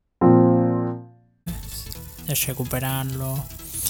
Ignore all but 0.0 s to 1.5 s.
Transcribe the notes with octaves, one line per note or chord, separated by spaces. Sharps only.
A#2 F3 C4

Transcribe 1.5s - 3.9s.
es de recuperarlo